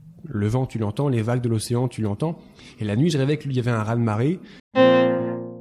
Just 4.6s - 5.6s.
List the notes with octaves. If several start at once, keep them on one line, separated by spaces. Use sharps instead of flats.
A#2 F3 C4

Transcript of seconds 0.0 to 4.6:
le vent tu l'entends, les vagues de l'océan tu l'entends. Et la nuit je rêvais qu'il y avait un raz de marée